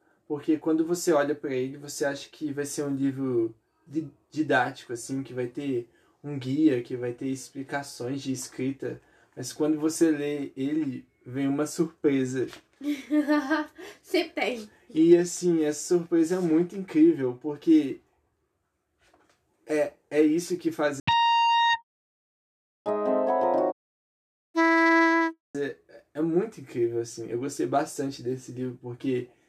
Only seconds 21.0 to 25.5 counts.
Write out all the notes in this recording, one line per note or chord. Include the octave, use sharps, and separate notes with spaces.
A#5
G#3 D#4 D#5 E5
C4 A4 E5
C#5 F#5 B5
F3 A#4
D#3 F#4
E4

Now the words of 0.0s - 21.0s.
porque quando você olha para ele, você acha que vai ser um livro didático, assim, que vai ter um guia, que vai ter explicações de escrita, mas quando você lê ele, vem uma surpresa. Sempre tem. E assim, essa surpresa é muito incrível, porque é, é isso que faz.